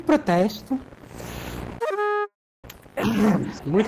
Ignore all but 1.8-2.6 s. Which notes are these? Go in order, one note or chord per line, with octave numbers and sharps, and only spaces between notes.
A#4
D#5
G4
G#4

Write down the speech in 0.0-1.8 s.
protesto.